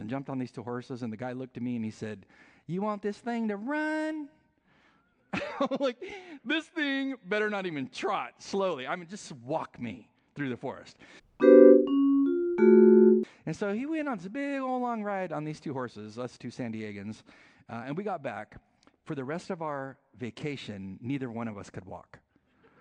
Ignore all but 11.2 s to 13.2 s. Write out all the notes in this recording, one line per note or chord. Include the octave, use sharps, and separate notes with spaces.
B3 D4 F#4 G4 B4 C5
C#4
F4
A3 F4 F#4 G#4